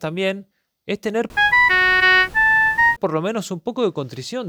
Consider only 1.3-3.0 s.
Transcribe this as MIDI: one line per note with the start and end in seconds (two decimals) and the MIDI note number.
1.37 1.47 80
1.52 1.69 83
1.70 1.99 66
2.02 2.22 66
2.36 2.72 81
2.78 2.91 82